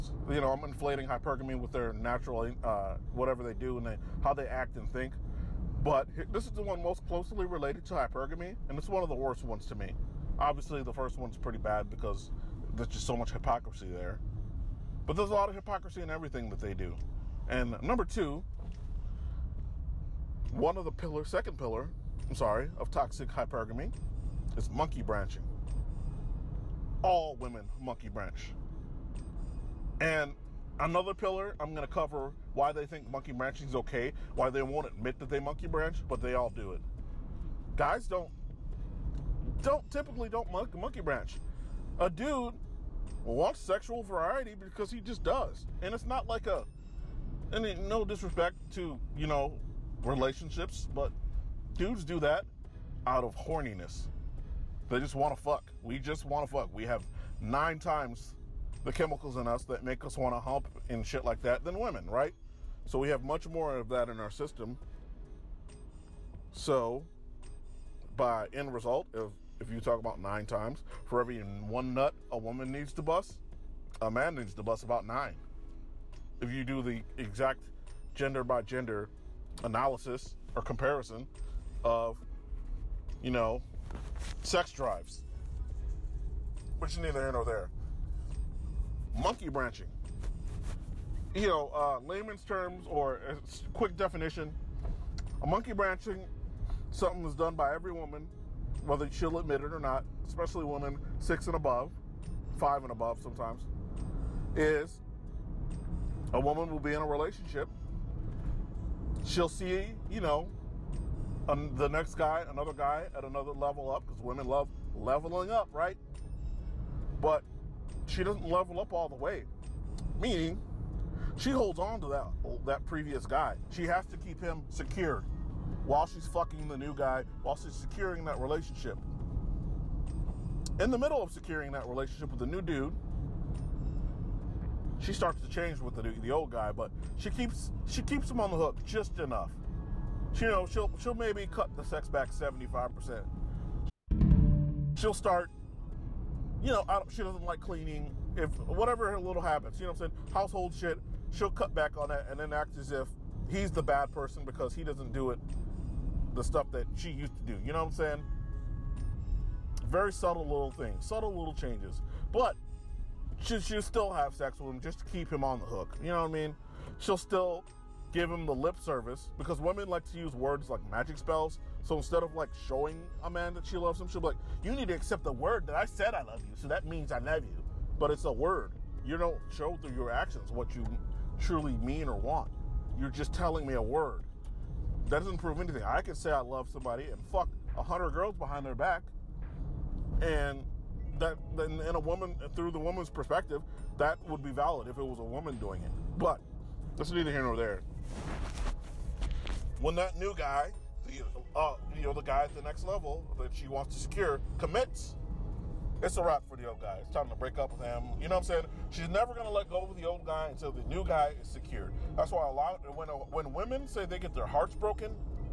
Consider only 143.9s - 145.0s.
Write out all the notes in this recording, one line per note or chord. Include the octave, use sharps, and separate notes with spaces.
A3
F3
D3